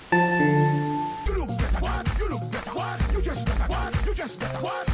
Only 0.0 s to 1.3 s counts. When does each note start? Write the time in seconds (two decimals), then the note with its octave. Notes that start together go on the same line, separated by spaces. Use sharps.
0.12 F3 A5
0.40 D3